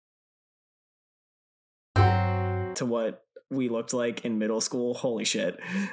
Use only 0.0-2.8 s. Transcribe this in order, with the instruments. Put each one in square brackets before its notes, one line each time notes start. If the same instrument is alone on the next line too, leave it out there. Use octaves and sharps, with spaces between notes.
[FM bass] G2 [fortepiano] F#3 F#4 C5 [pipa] C4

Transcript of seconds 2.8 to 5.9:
to what we looked like in middle school. Holy shit.